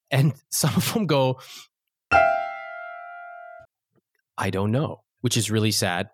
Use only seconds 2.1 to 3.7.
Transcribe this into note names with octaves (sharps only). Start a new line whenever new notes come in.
E5 F5 G5 F6 E7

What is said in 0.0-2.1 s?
And some of them go,